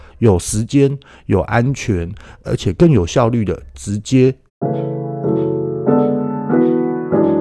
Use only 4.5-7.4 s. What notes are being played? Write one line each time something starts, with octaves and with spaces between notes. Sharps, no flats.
C#3 E3 A3 E4 B4
F#2 C#3 E3 A3
D3 G#3 B3 D4 A4
E3 B3 F#4 B4
F#2 E3 G#3 D4 G#4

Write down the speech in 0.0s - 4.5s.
有时间、有安全，而且更有效率的，直接